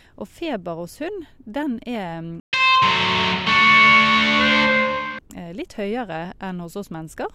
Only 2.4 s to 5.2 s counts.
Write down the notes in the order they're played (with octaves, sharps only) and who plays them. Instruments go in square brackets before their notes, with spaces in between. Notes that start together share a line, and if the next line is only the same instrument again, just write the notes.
[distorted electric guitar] C5
F#3 A3
[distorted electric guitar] A3 D4 [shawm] C#6
[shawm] C5